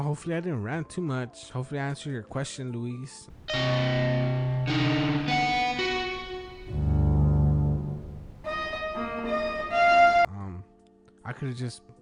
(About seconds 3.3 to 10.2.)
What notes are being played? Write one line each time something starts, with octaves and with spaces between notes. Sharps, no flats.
C3 D#5
D3 D#4
B3 F#5
F#4
G1 D2
D#5
A#3
D#5
F5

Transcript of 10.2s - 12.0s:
Um, I could have just